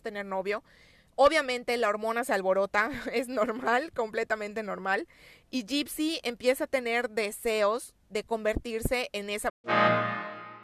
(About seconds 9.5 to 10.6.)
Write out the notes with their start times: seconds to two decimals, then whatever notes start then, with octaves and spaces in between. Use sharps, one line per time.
9.66 A#2 F3 G#3 D#4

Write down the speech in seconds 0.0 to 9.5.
tener novio. Obviamente la hormona se alborota, es normal, completamente normal, y Gypsy empieza a tener deseos de convertirse en esa